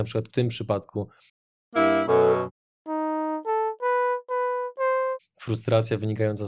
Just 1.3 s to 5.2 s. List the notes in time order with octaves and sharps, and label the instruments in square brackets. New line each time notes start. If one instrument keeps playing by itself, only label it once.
[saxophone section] G2 A#3 E4
[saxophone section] F#2 B2 [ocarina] A4
[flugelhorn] D#4
A4
B4
B4
C5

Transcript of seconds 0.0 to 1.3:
na przykład w tym przypadku